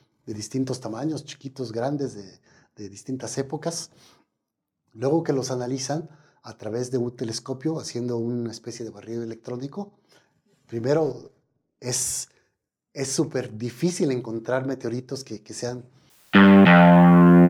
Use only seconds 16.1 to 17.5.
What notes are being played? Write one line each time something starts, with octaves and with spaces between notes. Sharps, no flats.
G2
F2